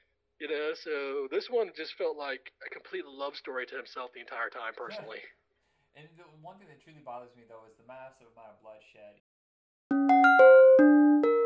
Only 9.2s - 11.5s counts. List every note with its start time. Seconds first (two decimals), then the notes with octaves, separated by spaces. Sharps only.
9.91 C#4
10.09 F#5
10.24 F6
10.39 C5
10.79 D4
11.23 A#4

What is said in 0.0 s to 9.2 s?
You know, so this one just felt like a complete love story to himself the entire time, personally. And the one thing that truly bothers me though is the massive amount of bloodshed.